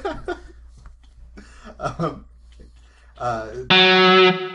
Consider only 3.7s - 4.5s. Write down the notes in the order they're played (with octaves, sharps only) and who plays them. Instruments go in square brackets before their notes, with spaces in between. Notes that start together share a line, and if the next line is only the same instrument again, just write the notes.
[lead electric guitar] F#3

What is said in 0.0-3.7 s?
Um, uh,